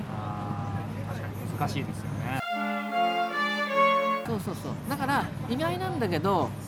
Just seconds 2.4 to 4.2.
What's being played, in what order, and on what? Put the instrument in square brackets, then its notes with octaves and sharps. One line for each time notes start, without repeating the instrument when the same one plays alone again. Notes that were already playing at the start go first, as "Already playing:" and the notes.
Already playing: [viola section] F5
G#3 D4
F3 A3 C#4 F5
G#3 D4 D5
F3 A3 D4 C#5